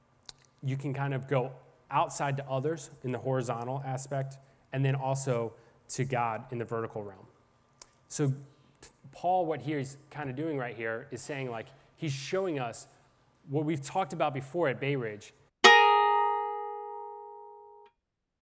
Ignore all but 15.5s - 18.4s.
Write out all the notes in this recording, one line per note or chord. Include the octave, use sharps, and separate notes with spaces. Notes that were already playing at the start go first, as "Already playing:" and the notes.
G#4 A#4 A#5 D#6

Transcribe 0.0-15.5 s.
you can kind of go outside to others in the horizontal aspect, and then also to God in the vertical realm. So, Paul, what he's kind of doing right here is saying, like, he's showing us what we've talked about before at Bay Ridge